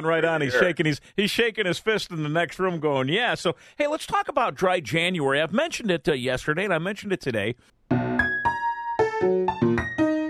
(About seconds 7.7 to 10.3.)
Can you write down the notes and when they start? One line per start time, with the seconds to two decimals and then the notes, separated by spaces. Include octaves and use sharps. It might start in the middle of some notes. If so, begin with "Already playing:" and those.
7.91 B1
8.19 G#6
8.45 A#5
8.99 A4
9.21 F#3
9.48 A5
9.62 A#2
9.78 A#6
9.98 D#4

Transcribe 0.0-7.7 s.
right on. He's sure. shaking he's he's shaking his fist in the next room, going, "Yeah." So, hey, let's talk about dry January. I've mentioned it uh, yesterday, and I mentioned it today.